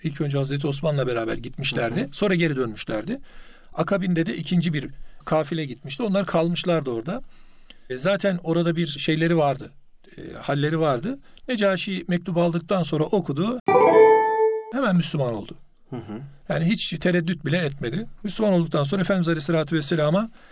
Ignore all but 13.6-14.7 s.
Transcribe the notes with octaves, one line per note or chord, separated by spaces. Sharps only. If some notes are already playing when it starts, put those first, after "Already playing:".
G4
B4
A4
E4
A4